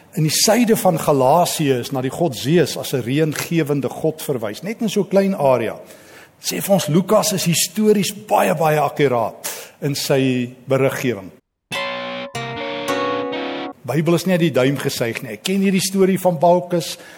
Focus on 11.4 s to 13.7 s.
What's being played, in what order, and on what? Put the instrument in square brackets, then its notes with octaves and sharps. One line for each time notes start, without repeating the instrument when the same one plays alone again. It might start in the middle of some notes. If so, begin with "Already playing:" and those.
[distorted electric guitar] B3 C#5 [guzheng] A5 B5 C6
[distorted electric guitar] C2 [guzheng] A#3
[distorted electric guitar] D3 C#5
[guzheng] B3 C#4 F#4
[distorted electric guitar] D#4 F4